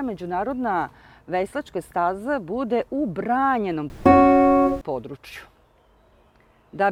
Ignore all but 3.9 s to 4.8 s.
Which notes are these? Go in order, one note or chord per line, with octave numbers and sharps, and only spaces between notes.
C#4 F#4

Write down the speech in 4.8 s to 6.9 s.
području. Da